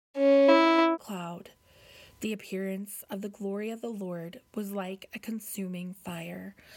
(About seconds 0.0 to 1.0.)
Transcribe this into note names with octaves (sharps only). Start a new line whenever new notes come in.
C#4
E4